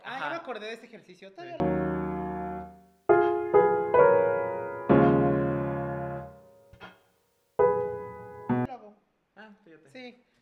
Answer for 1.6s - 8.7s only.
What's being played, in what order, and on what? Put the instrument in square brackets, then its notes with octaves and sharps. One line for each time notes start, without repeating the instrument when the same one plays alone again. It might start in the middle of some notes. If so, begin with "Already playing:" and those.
Already playing: [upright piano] D#2 D#3 F#3 A#3 C#4
[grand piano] F4 G#4
G#4 B4
B4
A#4 C#5
[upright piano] D#2 C#3 F3 G#3 C#4
[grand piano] G#4 B4
[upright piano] B2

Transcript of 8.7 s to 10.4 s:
lo hago. Ah, fíjate. Sí.